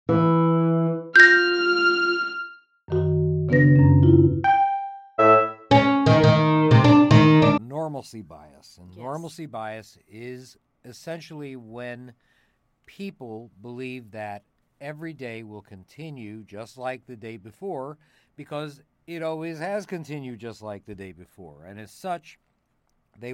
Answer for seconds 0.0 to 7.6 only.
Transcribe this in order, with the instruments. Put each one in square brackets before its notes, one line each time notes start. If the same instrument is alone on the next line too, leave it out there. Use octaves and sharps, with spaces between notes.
[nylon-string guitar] E3
[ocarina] F4 [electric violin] F6 [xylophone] G6 A#6
[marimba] F#2 D#3 F#4
C#3 B3 D4 B4 A#6
F#2 C#4
E4 F4
[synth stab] G5
[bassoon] A2 [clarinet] E5
[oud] C#4
D#3
D#3
C3
D4
D#3
D4